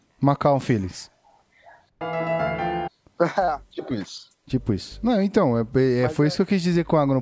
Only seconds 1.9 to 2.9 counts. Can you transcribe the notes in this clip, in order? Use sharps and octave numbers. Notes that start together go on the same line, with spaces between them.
E3 F5
E5
E3
E5
D2 F5
F3 G5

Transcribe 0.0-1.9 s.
Macau Felix.